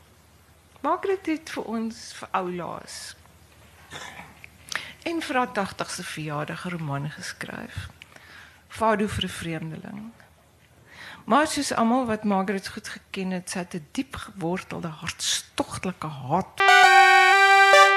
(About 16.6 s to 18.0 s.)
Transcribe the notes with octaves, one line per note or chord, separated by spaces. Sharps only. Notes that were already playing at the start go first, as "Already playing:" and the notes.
Already playing: G4
F#5
F#4 G5
G4
D5